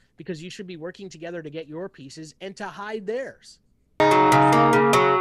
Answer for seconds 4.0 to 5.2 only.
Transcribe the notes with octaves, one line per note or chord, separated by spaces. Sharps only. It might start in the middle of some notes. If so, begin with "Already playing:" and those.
Already playing: C#3 D#4
F#3
C#3
A#3
C#3
F#3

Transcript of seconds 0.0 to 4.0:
because you should be working together to get your pieces and to hide theirs.